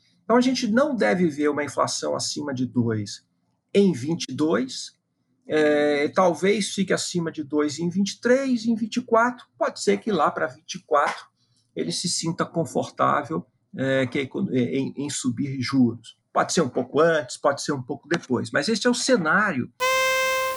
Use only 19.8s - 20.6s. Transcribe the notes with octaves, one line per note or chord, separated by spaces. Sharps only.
C5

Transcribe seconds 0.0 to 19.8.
Então a gente não deve ver uma inflação acima de 2 em 22, é, talvez fique acima de 2 em 23, em 24, pode ser que lá para 24 ele se sinta confortável é, que, em, em subir juros. Pode ser um pouco antes, pode ser um pouco depois, mas esse é o cenário